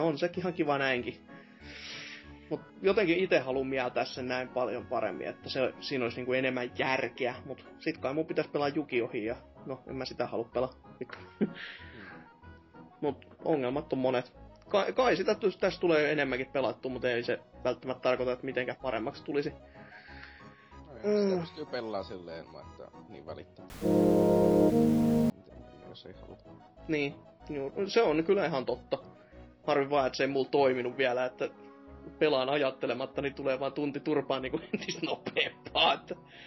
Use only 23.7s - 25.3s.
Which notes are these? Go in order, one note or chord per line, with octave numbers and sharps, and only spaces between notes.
G#2 F3 G#3 D#4 A#4
G#2 D#3 A#3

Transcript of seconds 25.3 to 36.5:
miten jos ei haluta. Niin, joo, se on kyllä ihan totta. Harvi vaan, että se ei mulla toiminut vielä, että pelaan ajattelematta, niin tulee vaan tunti turpaan niin entistä nopeampaa. Että